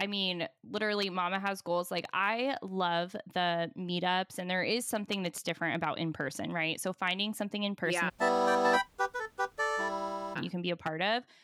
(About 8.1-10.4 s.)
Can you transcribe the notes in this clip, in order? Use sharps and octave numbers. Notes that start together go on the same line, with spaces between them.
G3 B3 E4 E5 A5
D5 G5
A5
G5 B5
G4 B4
B4
A4
G4 B4
A4 D5
G3 E4